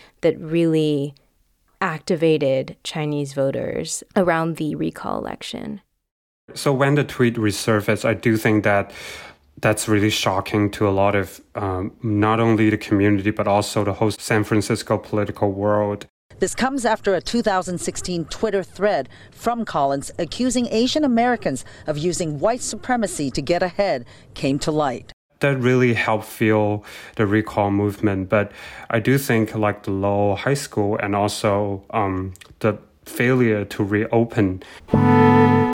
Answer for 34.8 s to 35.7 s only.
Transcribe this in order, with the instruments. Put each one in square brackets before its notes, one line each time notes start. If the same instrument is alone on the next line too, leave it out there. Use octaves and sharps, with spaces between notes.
[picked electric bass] G#2 D3 A3 [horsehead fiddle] B3 A4